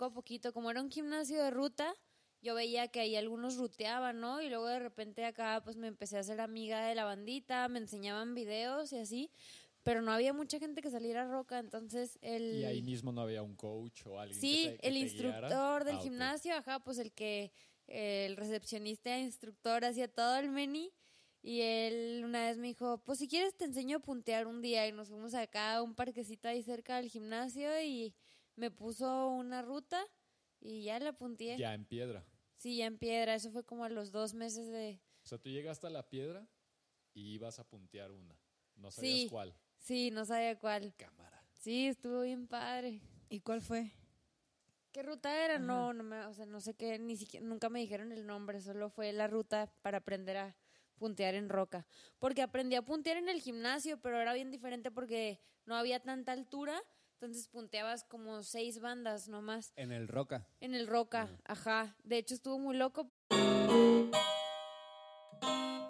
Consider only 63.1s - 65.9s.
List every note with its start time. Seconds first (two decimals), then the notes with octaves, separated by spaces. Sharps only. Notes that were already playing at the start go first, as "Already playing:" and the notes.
63.31 C#2 C3 C#5 A#5 D6
63.68 A#1 G2 A#2 B5
64.13 D#5 G5 B5 C#6
65.42 C4 D#4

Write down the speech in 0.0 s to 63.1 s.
a poquito, como era un gimnasio de ruta, yo veía que ahí algunos ruteaban, ¿no? Y luego de repente acá pues me empecé a ser amiga de la bandita, me enseñaban videos y así, pero no había mucha gente que saliera a roca, entonces el... Y ahí mismo no había un coach o alguien Sí, que te- que el te instructor guiara. del Ah, gimnasio, ajá, pues el que el recepcionista instructor hacía todo el meni y él una vez me dijo, pues si quieres te enseño a puntear un día y nos fuimos acá a un parquecito ahí cerca del gimnasio y me puso una ruta y ya la punteé. Ya en piedra. Sí, ya en piedra, eso fue como a los dos meses de... O sea, tú llegaste a la piedra y ibas a puntear una. No sabías Sí, cuál. sí, no sabía cuál. Cámara. Sí, estuvo bien padre. ¿Y cuál fue? ¿Qué ruta era? No, no me, o sea, no sé qué, ni siquiera, nunca me dijeron el nombre, solo fue la ruta para aprender a puntear en roca. Porque aprendí a puntear en el gimnasio, pero era bien diferente porque no había tanta altura, entonces punteabas como seis bandas nomás. En el Roca. En el roca, ajá. De hecho estuvo muy loco